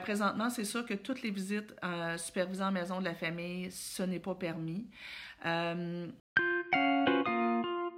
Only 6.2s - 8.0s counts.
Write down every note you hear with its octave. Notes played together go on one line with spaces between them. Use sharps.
F4 G6
C#4 F5 F#5
C#4 F4 F#4 B4 C5
A#3 F4 F5 D#6
F4